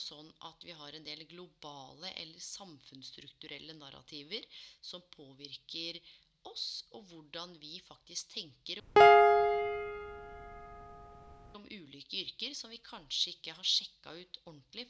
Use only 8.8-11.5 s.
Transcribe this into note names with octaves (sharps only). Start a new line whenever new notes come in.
G#4 F5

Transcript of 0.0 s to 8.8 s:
sånn at vi har en del globale eller samfunnsstrukturelle narrativer som påvirker oss, og hvordan vi faktisk tenker